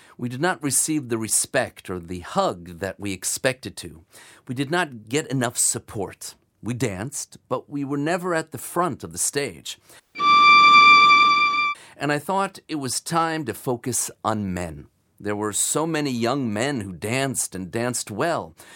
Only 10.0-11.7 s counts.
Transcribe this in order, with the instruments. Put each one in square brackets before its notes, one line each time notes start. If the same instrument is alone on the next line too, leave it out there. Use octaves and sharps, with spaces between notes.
[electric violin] D6 D7